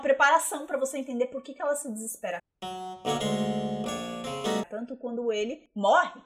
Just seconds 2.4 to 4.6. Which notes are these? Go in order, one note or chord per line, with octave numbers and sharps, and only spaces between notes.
F#3
B1 D3 F#3 A#3 C#5
D2 G#3 C#5 C6
A#1 D4 C#5
C#3 C4
G3 A3 B3 C#4 D#4 F#4